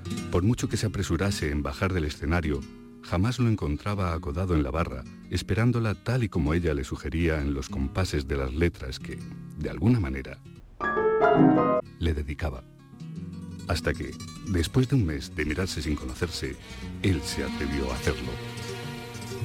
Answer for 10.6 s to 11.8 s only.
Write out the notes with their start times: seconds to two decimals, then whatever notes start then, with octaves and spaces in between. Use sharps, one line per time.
10.81 D6 G#6
10.97 A4
11.20 G#4 E5 F5 G#5 B5 F6
11.34 C3 D#3 F#3 C4
11.56 B4 D#5 C6 D#6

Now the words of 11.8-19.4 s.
le dedicaba. Hasta que, después de un mes de mirarse sin conocerse, él se atrevió a hacerlo.